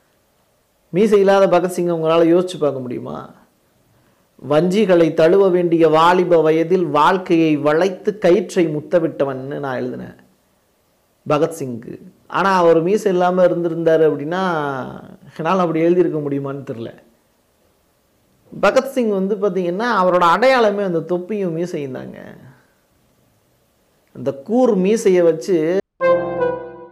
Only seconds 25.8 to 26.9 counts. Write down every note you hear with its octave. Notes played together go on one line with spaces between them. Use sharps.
C2 C3 F3 C5
B4